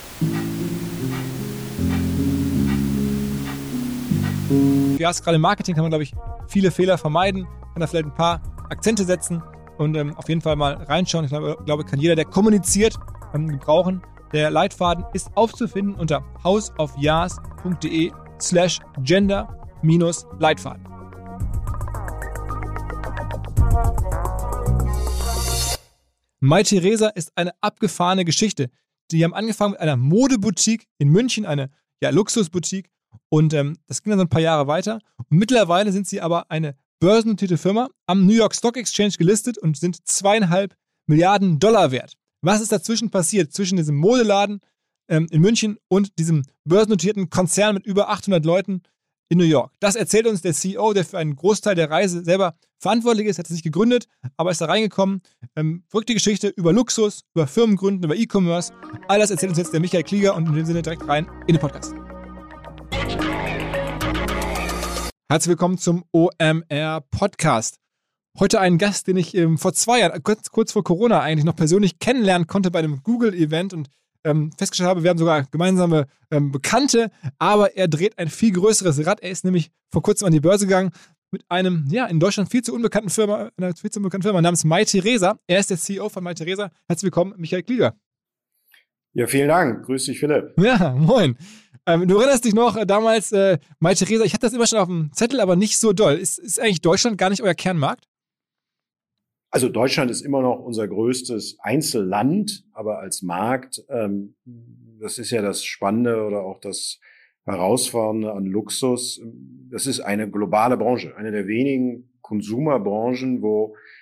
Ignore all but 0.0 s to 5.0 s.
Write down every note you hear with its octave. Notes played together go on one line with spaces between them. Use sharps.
A1
F3
C3
G#3
F1
C#3
C#2
G#3
C#3
B3
G1
C#3